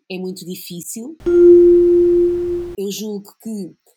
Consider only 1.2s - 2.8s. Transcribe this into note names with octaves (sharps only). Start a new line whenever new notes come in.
F4